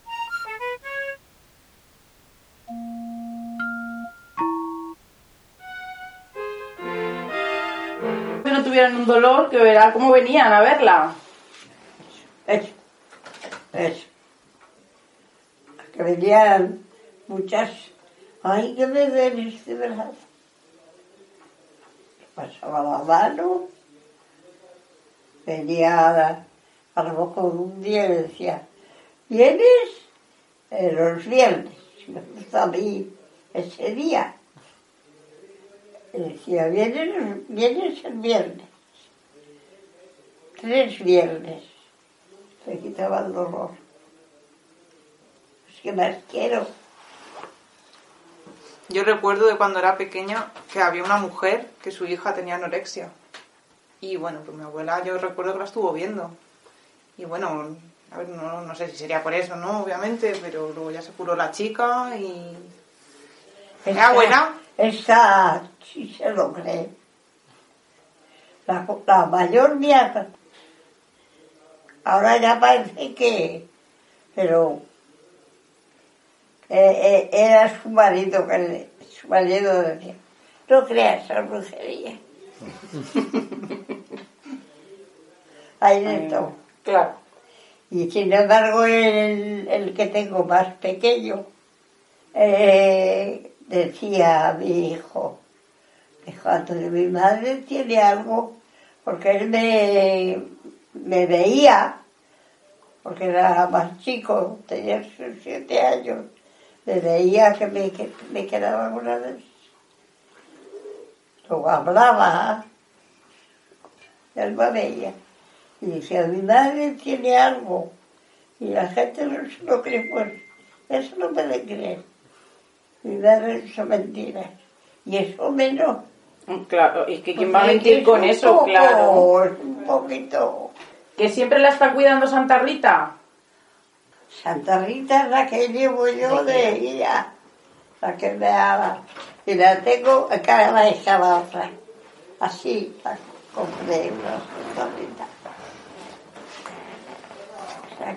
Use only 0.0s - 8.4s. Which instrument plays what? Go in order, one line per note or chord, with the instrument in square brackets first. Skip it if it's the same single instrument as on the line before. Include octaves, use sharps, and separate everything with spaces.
[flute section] A#5
F6
A4
B4
C#5
[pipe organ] A#3
[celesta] F6
E4 A#5 C#6
[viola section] F#5
G#4 C5
F3 B3 F4 A4
E4 G4 D#5 F5 A5
E3 F3 G3 A3 G#4 A#4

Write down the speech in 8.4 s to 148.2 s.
que no tuvieran un dolor, que verá cómo venían a verla. Eso. Eso. Que venían muchas. Ay, que me duele este brazo. Pasaba la mano. Venía a, lo mejor un día le decía, ¿vienes? Eh, los viernes. Me gusta a mí ese día. Y decía, ¿vienes, vienes el viernes? Tres viernes. Se quitaba el dolor. Es que más quiero. Yo recuerdo de cuando era pequeña que había una mujer que su hija tenía anorexia. Y bueno, pues mi abuela yo recuerdo que la estuvo viendo. Y bueno, a ver, no, no sé si sería por eso, ¿no? Obviamente, pero luego ya se curó la chica y... ¿Era buena? Esa sí se lo cree. La, la mayor mía, ahora ya parece que, pero eh, eh, era su marido que le- su marido decía, no creas esa brujería. Hay de todo. Claro. Y sin embargo, el, el que tengo más pequeño eh, decía a mi hijo, dijo, Antonio, mi madre tiene algo, porque él me, me veía, porque era más chico, tenía sus siete años, me veía que me, que me quedaba una vez. Luego hablaba, él me veía. Y mi madre tiene algo. Y la gente no se lo cree, pues eso no puede creer. Mi madre son mentiras. Y eso menos. Claro, y que quién va a mentir con eso, poco- claro. es un poquito. Que siempre la está cuidando Santa Rita. Santa Rita es la que llevo yo de ella, la que me ama. Y la tengo, acá la otra. Así, la compré una Santa Rita. Sea